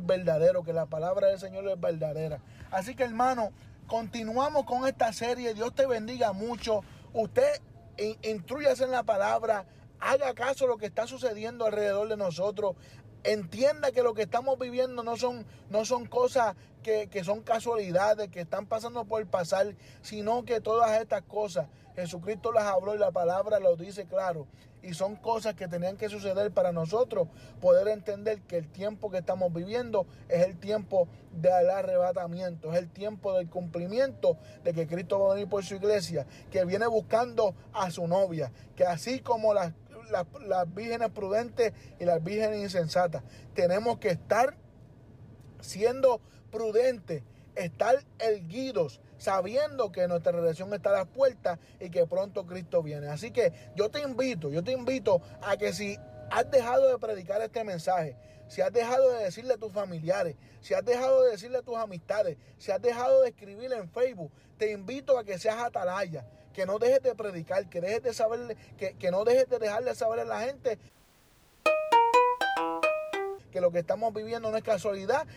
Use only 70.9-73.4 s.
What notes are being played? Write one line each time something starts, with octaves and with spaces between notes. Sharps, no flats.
D#5
A#4
B4
G5
E3
D#5
G4